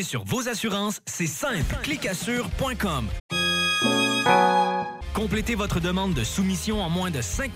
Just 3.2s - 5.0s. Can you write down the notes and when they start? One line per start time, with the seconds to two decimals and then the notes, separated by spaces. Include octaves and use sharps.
3.31 F2 D#6 G#6
3.81 B2 A3 C#4
4.26 F#3 B3 G#5 A5 D7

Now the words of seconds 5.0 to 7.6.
Complétez votre demande de soumission en moins de 5